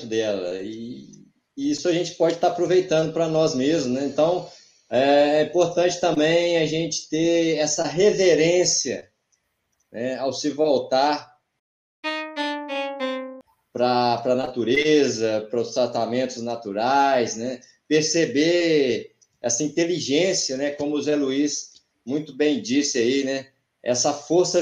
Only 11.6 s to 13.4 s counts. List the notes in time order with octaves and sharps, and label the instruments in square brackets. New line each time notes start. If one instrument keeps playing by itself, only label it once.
[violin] D#4
D4
C#4
C4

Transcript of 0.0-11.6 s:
dela, e, e isso a gente pode estar aproveitando para nós mesmos, né? Então, é importante também a gente ter essa reverência né, ao se voltar